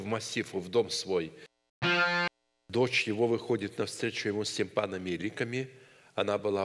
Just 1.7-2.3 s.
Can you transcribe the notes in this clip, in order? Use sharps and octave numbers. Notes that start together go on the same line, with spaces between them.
F3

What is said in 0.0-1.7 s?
в массив, в дом свой–